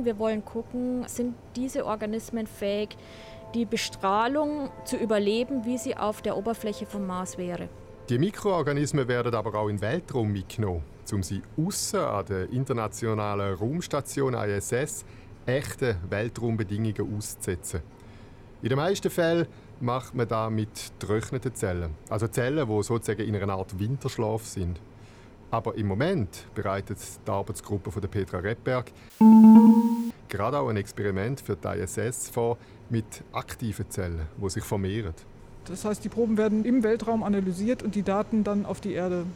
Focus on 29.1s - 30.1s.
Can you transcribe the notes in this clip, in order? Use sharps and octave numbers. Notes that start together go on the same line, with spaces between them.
A3
A3
A3
A#3
A#3